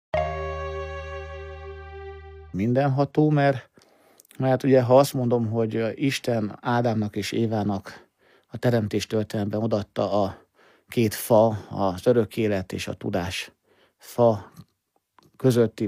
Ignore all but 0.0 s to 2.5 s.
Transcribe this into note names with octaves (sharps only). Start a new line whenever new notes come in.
D#2 G4 C#5 D#5 F5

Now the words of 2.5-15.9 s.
mindenható, mert, mert ugye ha azt mondom, hogy Isten Ádámnak és Évának a teremtés történetben odatta a két fa, az örök élet és a tudás fa közötti